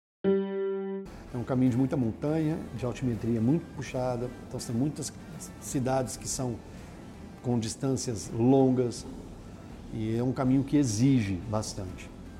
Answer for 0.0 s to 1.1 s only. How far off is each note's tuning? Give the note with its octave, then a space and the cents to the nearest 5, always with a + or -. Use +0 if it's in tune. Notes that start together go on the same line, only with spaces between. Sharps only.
G3 -10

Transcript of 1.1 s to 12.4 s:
é um caminho de muita montanha, de altimetria muito puxada, então são muitas cidades que são com distâncias longas e é um caminho que exige bastante.